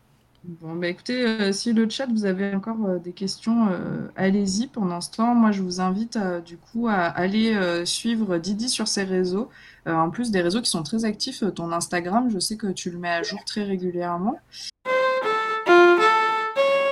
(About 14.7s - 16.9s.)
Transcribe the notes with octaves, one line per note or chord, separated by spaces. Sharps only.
C5
A4
F4
A4
C#5